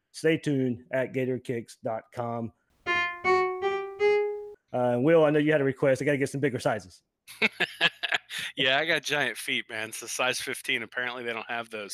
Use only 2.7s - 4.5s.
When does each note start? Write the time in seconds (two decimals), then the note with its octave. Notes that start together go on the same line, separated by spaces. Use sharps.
2.87 F4
3.24 F#4
3.62 G4
3.99 G#4